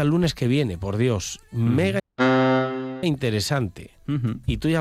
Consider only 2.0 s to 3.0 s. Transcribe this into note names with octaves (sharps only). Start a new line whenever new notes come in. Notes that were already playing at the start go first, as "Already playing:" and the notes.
C3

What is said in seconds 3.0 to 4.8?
interesante. Y tú ya